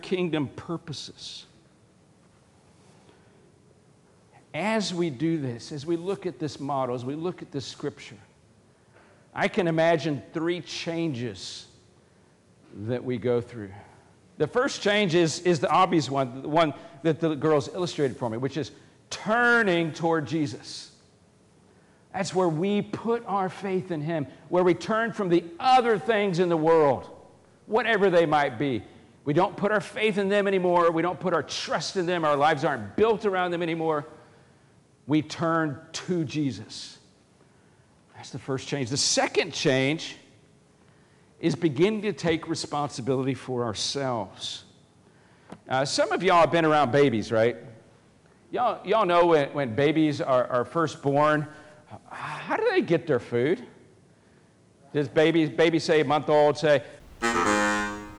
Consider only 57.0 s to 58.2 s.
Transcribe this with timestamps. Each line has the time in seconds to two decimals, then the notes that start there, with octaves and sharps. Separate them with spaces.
57.22 A#2
57.33 F2
57.44 G#2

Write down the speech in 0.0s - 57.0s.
kingdom purposes. As we do this, as we look at this model, as we look at this scripture, I can imagine three changes that we go through. The first change is, is the obvious one, the one that the girls illustrated for me, which is turning toward Jesus. That's where we put our faith in Him, where we turn from the other things in the world, whatever they might be. We don't put our faith in them anymore. We don't put our trust in them. Our lives aren't built around them anymore we turn to Jesus. That's the first change. The second change is beginning to take responsibility for ourselves. Uh, some of y'all have been around babies, right? Y'all, y'all know when, when babies are, are first born, how do they get their food? Does baby, baby say, month old, say,